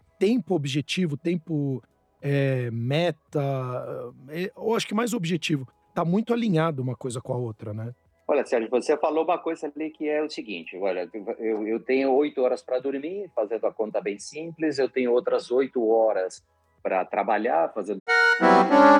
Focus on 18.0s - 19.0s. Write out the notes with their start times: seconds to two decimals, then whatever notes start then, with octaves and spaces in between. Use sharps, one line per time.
18.09 A#4 F#5
18.41 F#3 G3 B3 C4 E4
18.70 G#3 C#4 D4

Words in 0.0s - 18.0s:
tempo objetivo, tempo é, meta, é, eu acho que mais objetivo, tá muito alinhado uma coisa com a outra, né? Olha, Sérgio, você falou uma coisa ali que é o seguinte: olha, eu, eu tenho oito horas para dormir, fazendo a conta bem simples, eu tenho outras oito horas para trabalhar, fazendo